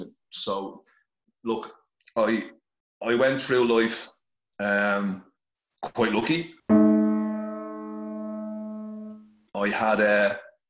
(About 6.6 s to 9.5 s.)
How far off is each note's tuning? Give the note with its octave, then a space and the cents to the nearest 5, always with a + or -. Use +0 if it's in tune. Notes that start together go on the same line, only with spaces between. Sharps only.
A3 -40 D#4 +0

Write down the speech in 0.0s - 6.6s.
it. So, look, I I went through life um, quite lucky.